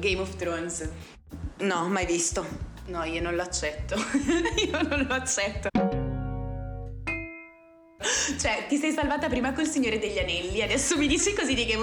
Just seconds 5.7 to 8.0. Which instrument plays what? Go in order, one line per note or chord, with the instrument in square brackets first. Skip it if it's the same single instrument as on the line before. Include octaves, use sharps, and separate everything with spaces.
[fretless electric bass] F#3 G3 A#3 [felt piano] A#4 C#5 F#5
[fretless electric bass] G1 C3
[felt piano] E4 C7 D#7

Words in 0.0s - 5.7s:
Game of Thrones. No, mai visto. No, io non lo accetto. io non lo accetto.